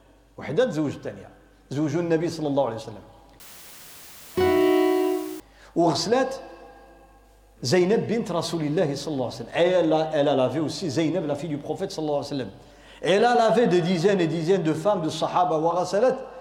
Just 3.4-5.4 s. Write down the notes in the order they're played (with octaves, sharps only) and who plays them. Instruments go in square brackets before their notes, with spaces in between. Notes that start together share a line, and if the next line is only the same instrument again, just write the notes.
[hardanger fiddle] D#4 E4 [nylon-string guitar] F#4 F#5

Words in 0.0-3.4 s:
وحدة تزوج الثانية. زوجوا النبي صلى الله عليه وسلم.